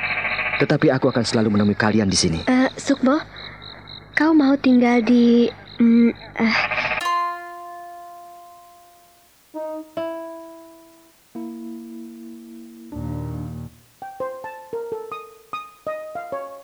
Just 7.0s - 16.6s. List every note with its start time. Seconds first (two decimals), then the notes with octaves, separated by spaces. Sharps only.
7.01 F4 C6
9.54 D#4
9.97 E4
11.35 A#3 E4
12.92 D#2 A#2 D4
14.02 G5
14.20 C5
14.44 A5
14.73 A#4
14.92 A4
15.12 D#6
15.53 D#6
15.87 D#5
16.15 F5
16.32 C#5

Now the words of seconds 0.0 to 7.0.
Tetapi aku akan selalu menemui kalian di sini. Uh, Sukmo, kau mau tinggal di mm, uh,